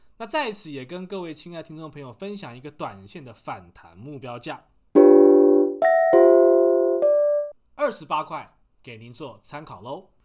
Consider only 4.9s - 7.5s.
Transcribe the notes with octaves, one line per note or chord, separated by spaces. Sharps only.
D4 F4 G4 B4 C#5
E5 F#5 A#6
F4 G4 C5 E5
D5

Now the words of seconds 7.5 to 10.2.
二十八块，给您做参考喽。